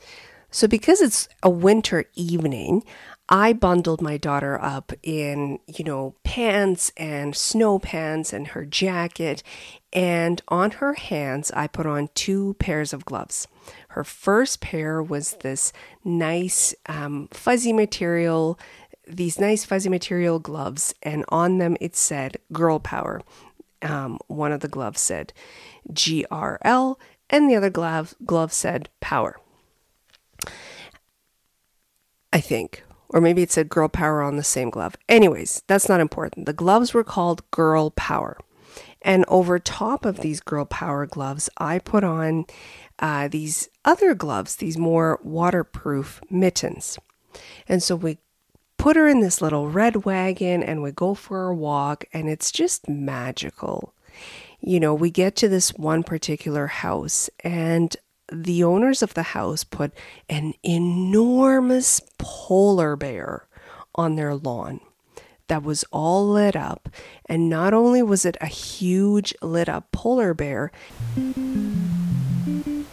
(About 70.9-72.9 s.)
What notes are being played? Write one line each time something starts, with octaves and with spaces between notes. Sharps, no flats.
A#2
C4
C4
G#3
F3
F3
C3
F3
D4
D4